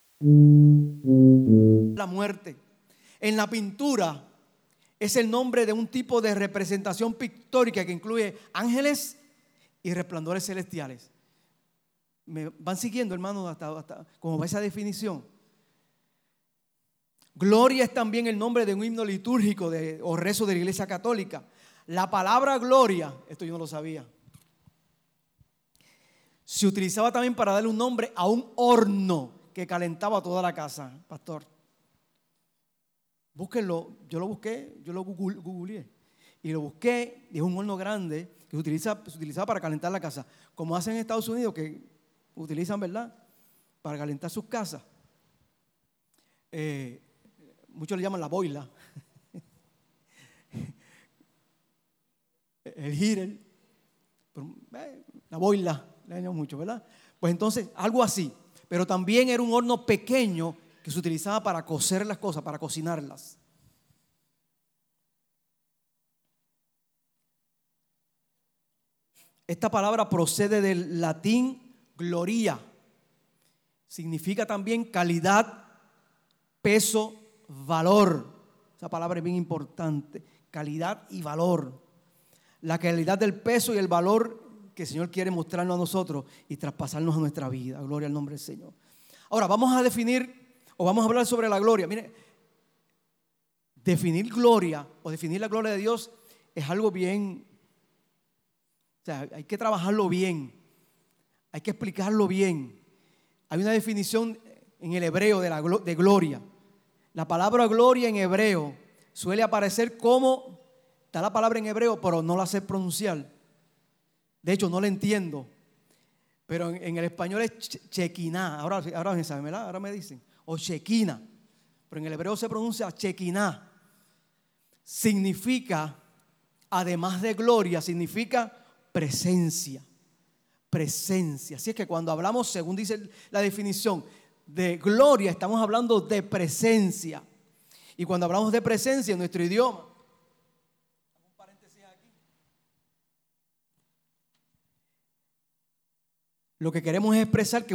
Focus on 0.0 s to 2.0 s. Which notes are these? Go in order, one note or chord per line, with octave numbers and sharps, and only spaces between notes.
D3
C3
A2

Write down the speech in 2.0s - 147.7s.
la muerte. En la pintura es el nombre de un tipo de representación pictórica que incluye ángeles y resplandores celestiales. ¿Me van siguiendo, hermano, hasta, hasta como va esa definición? Gloria es también el nombre de un himno litúrgico o rezo de la iglesia católica. La palabra gloria, esto yo no lo sabía, se utilizaba también para darle un nombre a un horno que calentaba toda la casa, pastor. Búsquenlo, yo lo busqué, yo lo googleé. Y lo busqué, y es un horno grande que se, utiliza, utilizaba para calentar la casa. Como hacen en Estados Unidos, que utilizan, ¿verdad? Para calentar sus casas. Eh, muchos le llaman la boila. El heater. Eh, la boila, le llaman mucho, ¿verdad? Pues entonces, algo así. Pero también era un horno pequeño que se utilizaba para cocer las cosas, para cocinarlas. Esta palabra procede del latín gloria. Significa también calidad, peso, valor. Esa palabra es bien importante. Calidad y valor. La calidad del peso y el valor que el Señor quiere mostrarnos a nosotros y traspasarnos a nuestra vida. Gloria al nombre del Señor. Ahora vamos a definir o vamos a hablar sobre la gloria. Mire, definir gloria o definir la gloria de Dios es algo bien, o sea, hay que trabajarlo bien, hay que explicarlo bien. Hay una definición en el hebreo de, la, de gloria. La palabra gloria en hebreo suele aparecer como, está la palabra en hebreo, pero no la sé pronunciar. De hecho, no la entiendo. Pero en, el español es chequiná. Ahora, ahora, saben, ahora me dicen. O chequina. Pero en el hebreo se pronuncia chequiná. Significa, además de gloria, significa presencia. Presencia. Así es que cuando hablamos, según dice la definición, de gloria, estamos hablando de presencia. Y cuando hablamos de presencia en nuestro idioma, Lo que queremos es expresar que